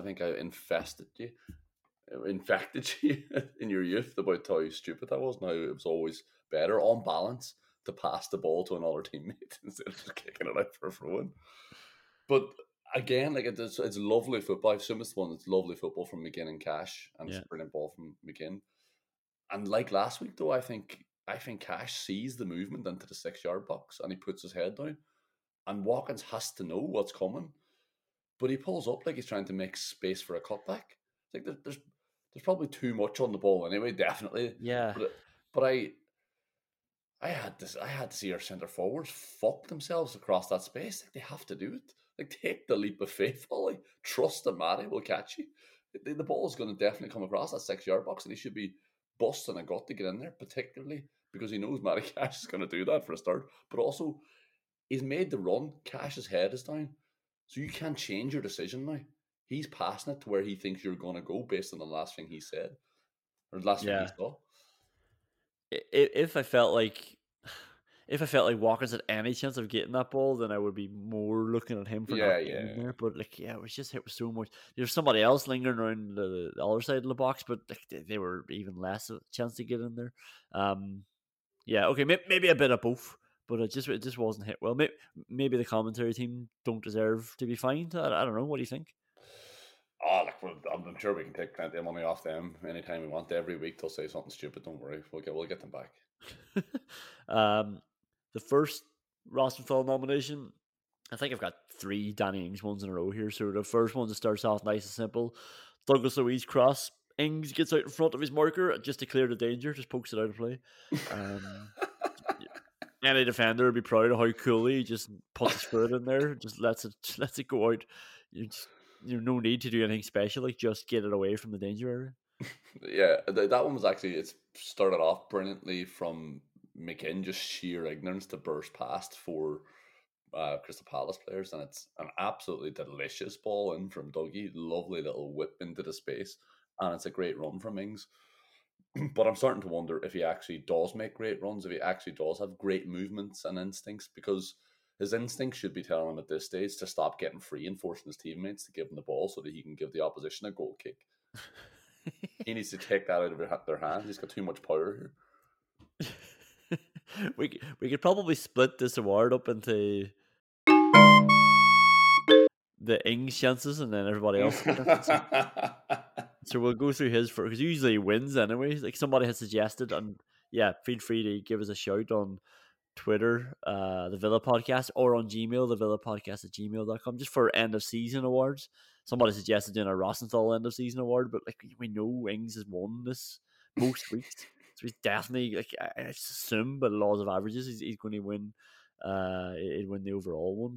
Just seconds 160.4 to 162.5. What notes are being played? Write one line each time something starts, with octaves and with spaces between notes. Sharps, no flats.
D#4 F#4 G#5
D3 G#3 D5 C6
C#6
D#4 A4 C5